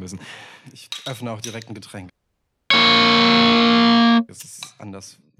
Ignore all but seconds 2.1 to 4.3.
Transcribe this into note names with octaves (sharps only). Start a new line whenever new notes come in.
A#3 C#5